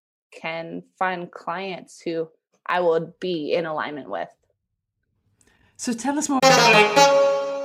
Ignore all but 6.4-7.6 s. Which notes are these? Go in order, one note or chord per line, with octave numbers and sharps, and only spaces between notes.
C4
B3
A#3
A3
G#3
C#4